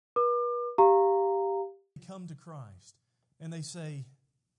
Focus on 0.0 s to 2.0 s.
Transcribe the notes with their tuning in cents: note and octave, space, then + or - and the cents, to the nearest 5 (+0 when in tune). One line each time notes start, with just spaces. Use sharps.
B4 -40 D6 +35
G4 +0 F5 +0 A#5 -10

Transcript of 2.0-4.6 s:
come to Christ and they say,